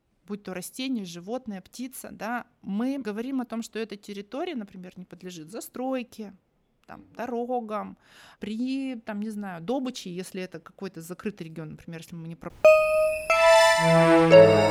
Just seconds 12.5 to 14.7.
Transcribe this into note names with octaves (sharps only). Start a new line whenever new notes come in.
D#5 D#7 E7
E5 A5 B5 A6 C7 D7
E3
G#2 A4 C#5 A#5